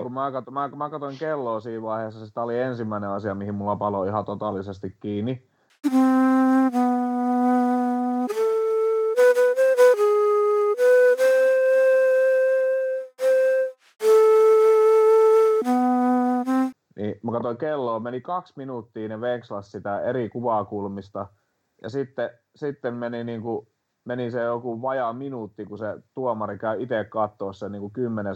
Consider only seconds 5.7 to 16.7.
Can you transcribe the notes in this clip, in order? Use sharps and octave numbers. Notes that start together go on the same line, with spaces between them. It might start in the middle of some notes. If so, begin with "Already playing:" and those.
D4
C4
B3
G#4
A4
B4
B4
C5
B4
G#4
B4
C5
C5
A4
B3
C4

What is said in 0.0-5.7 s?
kun mä, katsoin, mä, mä katsoin kelloa siinä vaiheessa, se oli ensimmäinen asia, mihin mulla palo ihan totaalisesti kiinni.